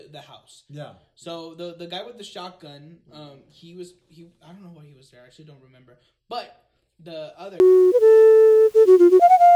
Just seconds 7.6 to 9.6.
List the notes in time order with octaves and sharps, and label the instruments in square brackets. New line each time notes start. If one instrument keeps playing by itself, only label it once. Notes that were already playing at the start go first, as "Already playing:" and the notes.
Already playing: [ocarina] F#4
B4
A4
A4
F#4
F4
F#4
F5
F#5
F5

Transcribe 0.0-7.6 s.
the house yeah. So the the guy with the shotgun, um, he was he I don't know why he was there. I actually don't remember. But the other